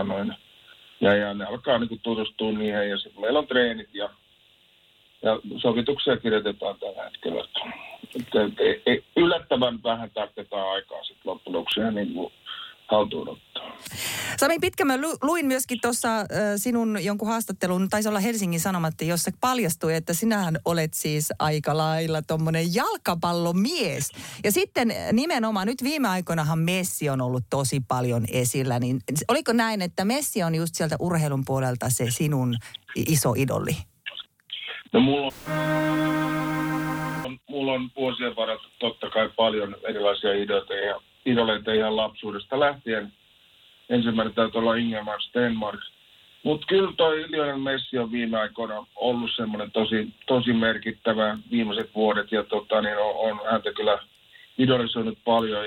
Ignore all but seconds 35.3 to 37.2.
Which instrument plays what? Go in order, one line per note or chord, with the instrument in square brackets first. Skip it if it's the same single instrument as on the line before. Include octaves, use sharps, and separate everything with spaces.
[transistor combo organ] D#3 C4 [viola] D#4